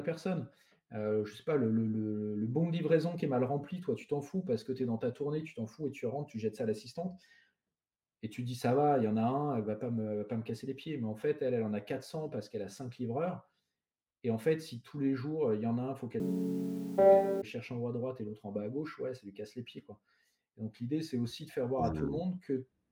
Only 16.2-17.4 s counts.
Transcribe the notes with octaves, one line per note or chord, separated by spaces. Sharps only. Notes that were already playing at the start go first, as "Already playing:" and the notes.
Already playing: C#3 F#3 A3
F#3 G3 A3 C#4 G4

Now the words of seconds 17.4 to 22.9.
cherche en haut à droite et l'autre en bas à gauche, ouais, ça lui casse les pieds. Quoi. donc l'idée, c'est aussi de faire voir à tout le monde que